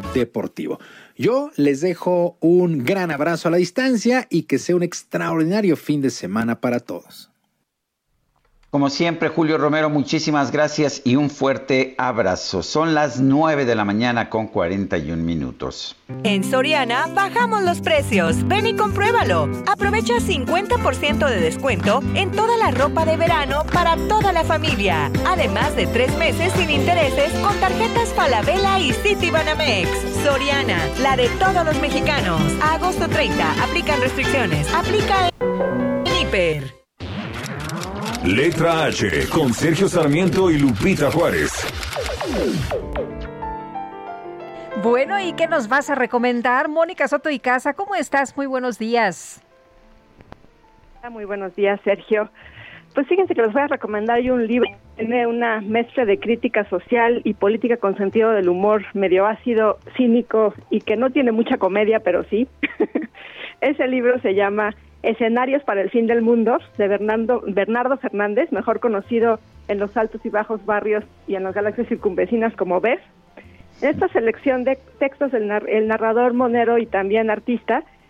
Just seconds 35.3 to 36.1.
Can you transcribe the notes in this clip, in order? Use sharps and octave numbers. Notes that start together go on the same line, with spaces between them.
F#3 B4
C5
B2
C#5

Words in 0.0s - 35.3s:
Deportivo. Yo les dejo un gran abrazo a la distancia y que sea un extraordinario fin de semana para todos. Como siempre, Julio Romero, muchísimas gracias y un fuerte abrazo. Son las 9 de la mañana con 41 minutos. En Soriana bajamos los precios. Ven y compruébalo. Aprovecha 50% de descuento en toda la ropa de verano para toda la familia. Además de tres meses sin intereses con tarjetas Falabella y Citibanamex. Soriana, la de todos los mexicanos. Agosto 30, aplican restricciones. Aplica